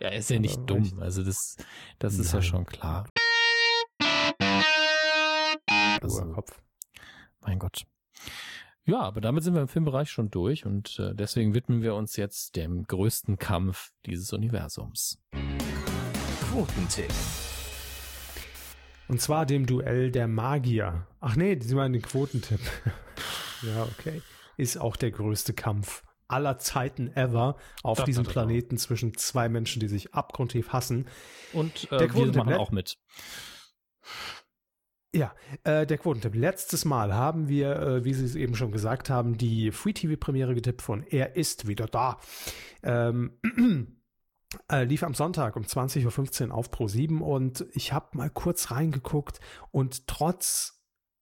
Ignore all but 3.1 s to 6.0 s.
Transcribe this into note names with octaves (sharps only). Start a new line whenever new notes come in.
A#4
D4 E4
G2
D#4
D#4 G#5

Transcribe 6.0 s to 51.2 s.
Also, Kopf. Mein Gott. Ja, aber damit sind wir im Filmbereich schon durch und äh, deswegen widmen wir uns jetzt dem größten Kampf dieses Universums. Quotentipp. Und zwar dem Duell der Magier. Ach nee, Sie meinen den Quotentipp. ja, okay. Ist auch der größte Kampf aller Zeiten ever auf das diesem Planeten zwischen zwei Menschen, die sich abgrundtief hassen. Und äh, der wir machen auch mit. Ja, äh, der Quotentipp. Letztes Mal haben wir, äh, wie Sie es eben schon gesagt haben, die Free-TV-Premiere getippt von Er ist wieder da. Ähm, äh, lief am Sonntag um 20.15 Uhr auf Pro 7 und ich habe mal kurz reingeguckt und trotz